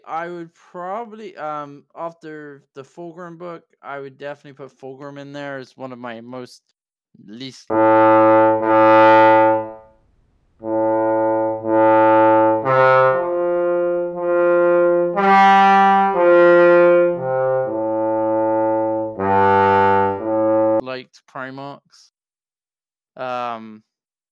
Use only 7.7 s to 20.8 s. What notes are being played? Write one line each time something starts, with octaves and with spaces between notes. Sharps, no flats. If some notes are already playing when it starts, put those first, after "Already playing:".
Already playing: A2
A2
A2
A2
C3
F3
F3
G3
F3
C3
A2
G2
A2